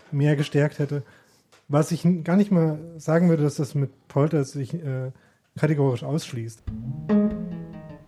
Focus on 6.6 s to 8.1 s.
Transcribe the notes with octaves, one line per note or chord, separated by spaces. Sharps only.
A2
D#3
G#3
F3
E3
D#3
D3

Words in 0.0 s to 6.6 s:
mehr gestärkt hätte. Was ich gar nicht mal sagen würde, dass das mit Polter sich äh, kategorisch ausschließt.